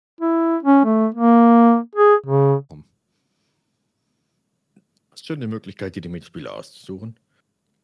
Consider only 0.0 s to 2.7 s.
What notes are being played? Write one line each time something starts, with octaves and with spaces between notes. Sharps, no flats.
E4
C#4
A3
A#3
G#4
C#3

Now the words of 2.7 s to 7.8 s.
rum. Hast schon eine Möglichkeit, dir die Mitspieler auszusuchen.